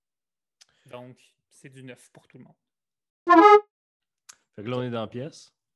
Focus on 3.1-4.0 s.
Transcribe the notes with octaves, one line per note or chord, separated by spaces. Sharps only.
F4
E4
G#4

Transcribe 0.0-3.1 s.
Donc, c'est du neuf pour tout le monde.